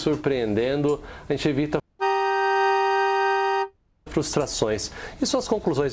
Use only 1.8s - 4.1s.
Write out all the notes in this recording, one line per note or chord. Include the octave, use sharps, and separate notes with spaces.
G4 A#5 D#6 G6